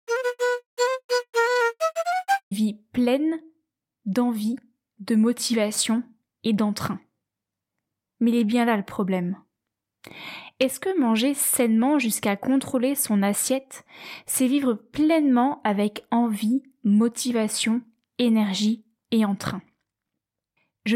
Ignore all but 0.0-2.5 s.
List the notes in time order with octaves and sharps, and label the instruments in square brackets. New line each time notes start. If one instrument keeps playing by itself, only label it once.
[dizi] A#4
C5
B4
B4
B4
C5
B4
A#4
B4
A#4
E5
E5
F5
F#5
G5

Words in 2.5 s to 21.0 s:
vie pleine d'envie, de motivation et d'entrain. Mais il est bien là le problème. Est-ce que manger sainement jusqu'à contrôler son assiette, c'est vivre pleinement avec envie, motivation, énergie et entrain? Je